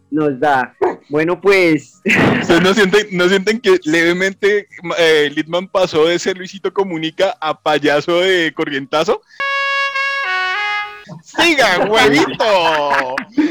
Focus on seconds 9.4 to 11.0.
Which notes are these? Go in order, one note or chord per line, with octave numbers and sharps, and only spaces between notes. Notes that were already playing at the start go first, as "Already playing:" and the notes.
Already playing: C#5
C#5
F#4
G#4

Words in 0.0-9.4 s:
nos da. Bueno, pues ¿Ustedes no sienten, no sienten que levemente eh, Lidman pasó de ser Luisito Comunica a payaso de corrientazo?